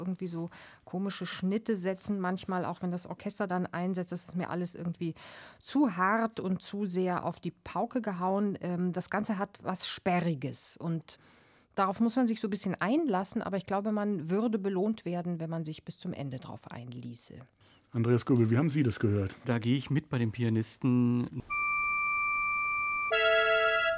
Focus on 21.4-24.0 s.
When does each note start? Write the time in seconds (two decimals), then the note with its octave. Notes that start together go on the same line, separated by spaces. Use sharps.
21.51 D6
23.11 A4 E5 F6 G#6